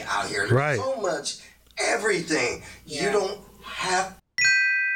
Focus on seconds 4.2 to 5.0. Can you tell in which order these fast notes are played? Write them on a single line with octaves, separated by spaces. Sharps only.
B6 D#7 G6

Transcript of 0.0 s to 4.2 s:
out here. There's Right. so much everything. You don't have